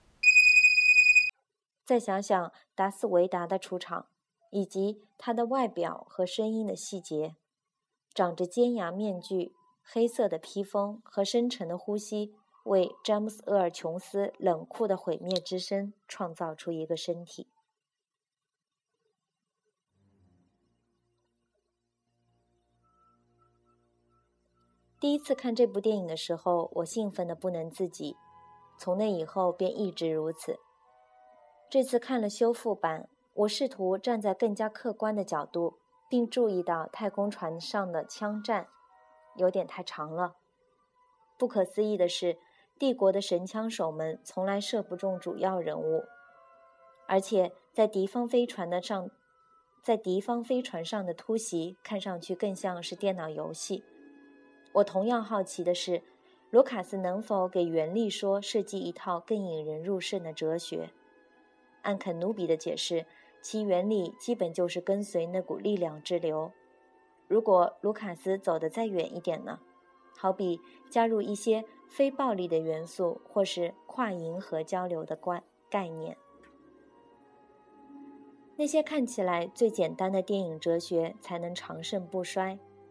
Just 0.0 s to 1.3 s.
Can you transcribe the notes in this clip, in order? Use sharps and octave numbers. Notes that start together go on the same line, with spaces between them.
D#7